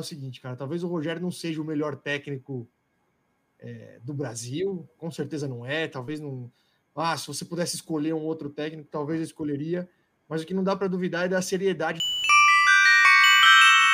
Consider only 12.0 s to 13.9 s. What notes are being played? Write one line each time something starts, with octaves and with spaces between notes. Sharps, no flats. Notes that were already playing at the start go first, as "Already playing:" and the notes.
Already playing: F#7
E7
D6 D7
B6
F#6 G6
A#6
C#6 C#7
F#7
E6 G6 G7
E7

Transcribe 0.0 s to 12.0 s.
seguinte, cara. Talvez o Rogério não seja o melhor técnico é, do Brasil, com certeza não é. Talvez não. Ah, se você pudesse escolher um outro técnico, talvez eu escolheria. Mas o que não dá para duvidar é da seriedade,